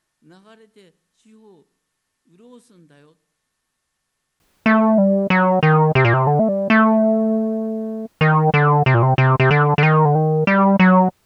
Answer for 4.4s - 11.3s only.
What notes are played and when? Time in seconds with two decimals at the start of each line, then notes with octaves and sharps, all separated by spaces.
4.66 A3
4.98 G3
5.30 F#3
5.63 D#3
5.95 C3
6.05 A#2
6.13 C3
6.27 D3
6.39 A3
6.48 G3
6.70 A3
8.21 D#3
8.54 D3
8.86 C3
8.94 A#2
9.02 C3
9.18 C3
9.40 C3
9.51 D3
9.78 D3
9.83 D#3
10.05 D3
10.15 D#3
10.47 G3
10.79 F#3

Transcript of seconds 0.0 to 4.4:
流れて地方を潤すんだよ。